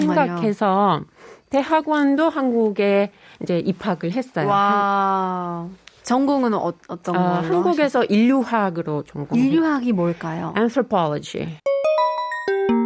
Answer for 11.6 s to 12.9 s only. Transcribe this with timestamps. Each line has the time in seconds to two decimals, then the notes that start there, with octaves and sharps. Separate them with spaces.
11.66 C#5
11.84 D#5
11.98 B5
12.18 B5
12.32 A#6
12.48 G4
12.69 A#3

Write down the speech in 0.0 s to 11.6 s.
생각해서 대학원도 한국에 이제 입학을 했어요. 와. 전공은 어, 어떤 어? 한국에서 인류학으로 전공. 인류학이 뭘까요? anthropology.